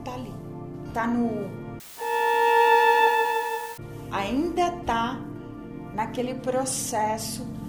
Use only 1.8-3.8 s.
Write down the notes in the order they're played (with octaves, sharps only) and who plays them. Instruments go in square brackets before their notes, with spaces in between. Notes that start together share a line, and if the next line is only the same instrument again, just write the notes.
[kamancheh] A#4 A5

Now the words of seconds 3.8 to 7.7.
Ainda tá naquele processo